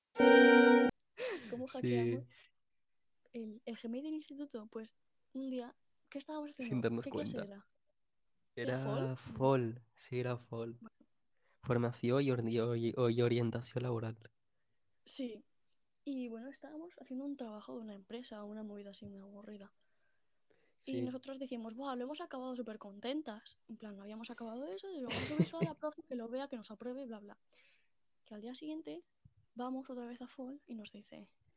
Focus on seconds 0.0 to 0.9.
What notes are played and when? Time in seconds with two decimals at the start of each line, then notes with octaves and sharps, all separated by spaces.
0.20 B3 C#4 A#4 F#5 G5